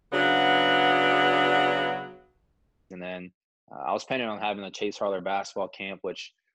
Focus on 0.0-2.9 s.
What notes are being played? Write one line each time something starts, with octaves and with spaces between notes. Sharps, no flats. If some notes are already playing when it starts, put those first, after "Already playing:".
C#3 F#3 B3 D4